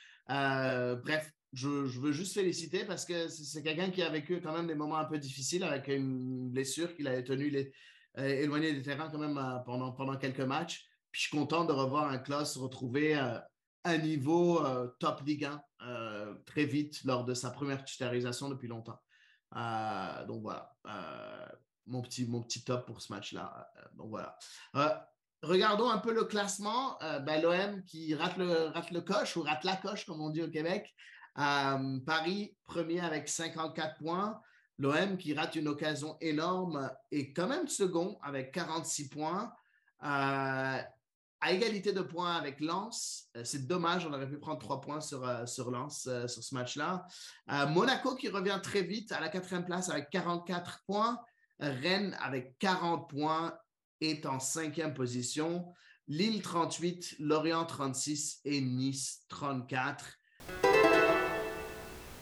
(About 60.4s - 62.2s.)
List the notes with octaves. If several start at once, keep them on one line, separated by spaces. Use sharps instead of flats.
F#3
A2 G4 B4
A4 C5
F#3
E4 G4
F#2 F#4 A4
E3 G3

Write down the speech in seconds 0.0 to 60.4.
Bref, je, veux juste féliciter parce que c'est quelqu'un qui a vécu quand même des moments un peu difficiles avec une blessure qu'il a tenu les, euh, éloigné des terrains quand même pendant, pendant quelques matchs. Puis je suis content de revoir un Klaus retrouver euh, un niveau euh, top Ligue 1 euh, très vite lors de sa première titularisation depuis longtemps. Donc voilà, mon, petit, mon petit top pour ce match-là. Donc voilà. Regardons un peu le classement. Ben, L'OM qui rate le, rate le coche ou rate la coche, comme on dit au Québec. Paris, premier avec 54 points. L'OM qui rate une occasion énorme est quand même second avec 46 points. À égalité de points avec Lens. Euh, c'est dommage, on aurait pu prendre trois points sur, euh, sur Lens euh, sur ce match-là. Monaco qui revient très vite à la quatrième place avec 44 points. Rennes avec 40 points est en cinquième position. Lille 38, Lorient 36 et Nice 34.